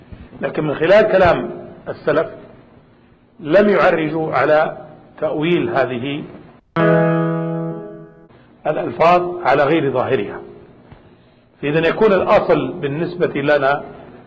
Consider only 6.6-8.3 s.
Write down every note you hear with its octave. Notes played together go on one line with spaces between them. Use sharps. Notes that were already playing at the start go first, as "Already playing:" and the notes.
E3 G#3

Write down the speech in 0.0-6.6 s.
لكن من خلال كلام السلف لم يعرجوا على تأويل هذه